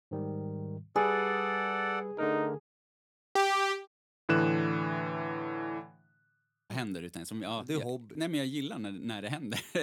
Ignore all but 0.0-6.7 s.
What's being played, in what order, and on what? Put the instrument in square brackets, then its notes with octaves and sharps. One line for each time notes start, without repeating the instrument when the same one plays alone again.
[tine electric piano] G#2 D#3 G3
[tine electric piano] G3 B4 [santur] G#4 [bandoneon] A4 D5 F#5
[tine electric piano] D3 A3 A#4 [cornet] D#4
[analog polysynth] G4
[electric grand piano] A2 D3 E3 F#6 E7